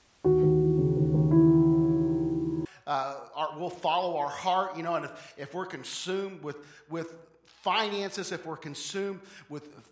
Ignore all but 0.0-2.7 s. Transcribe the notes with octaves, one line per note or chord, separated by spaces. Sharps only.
D#2 F#4
D#2
E3
C#3
D#2
D#2
E3 E4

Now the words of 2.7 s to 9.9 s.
uh, our, will follow our heart. You know, and if, if we're consumed with, with finances, if we're consumed with